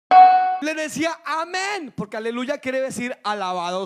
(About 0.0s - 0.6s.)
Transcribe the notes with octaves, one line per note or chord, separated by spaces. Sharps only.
F#4